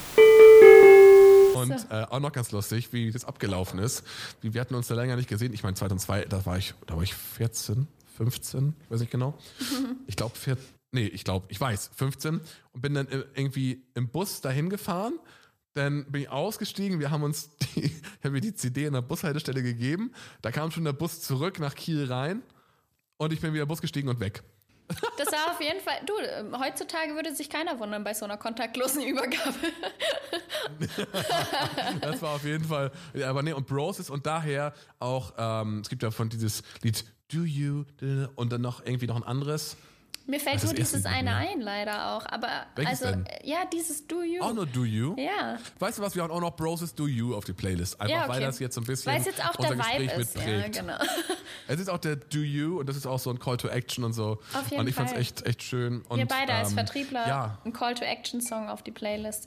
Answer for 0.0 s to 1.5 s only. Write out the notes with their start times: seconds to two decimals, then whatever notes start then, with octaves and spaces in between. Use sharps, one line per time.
0.18 A4
0.40 A4
0.62 G4
0.83 G4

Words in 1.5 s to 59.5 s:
und äh, auch noch ganz lustig, wie das abgelaufen ist. Wir hatten uns da länger nicht gesehen. Ich meine 2002, da war ich, da war ich 14, 15, weiß nicht genau. Ich glaube 14, nee, ich glaube, ich weiß, 15 und bin dann irgendwie im Bus dahin gefahren. Dann bin ich ausgestiegen, wir haben uns die, ich hab mir die CD in der Bushaltestelle gegeben. Da kam schon der Bus zurück nach Kiel rein und ich bin wieder Bus gestiegen und weg. Das war auf jeden Fall. Du, ähm, heutzutage würde sich keiner wundern bei so einer kontaktlosen Übergabe. Das war auf jeden Fall, aber nee, und Bros ist und daher auch, ähm, es gibt ja von dieses Lied Do You und dann noch irgendwie noch ein anderes. Mir fällt Das nur dieses eine ein, leider auch. Aber Welches also, denn? äh, ja, dieses Do You. Auch nur Do You. Ja. Weißt du was, wir haben auch noch Bros ist Do You auf die Playlist. Einfach Ja, okay. weil das jetzt so ein bisschen Weil es jetzt auch unser der Gespräch Vibe ist. Ja, genau. Es ist auch der Do You und das ist auch so ein Call to Action und so. Auf jeden und ich fand's Fall. echt, echt schön. Und, Wir beide als ähm, Vertriebler Ja, ein Call-to-Action-Song auf die Playlist.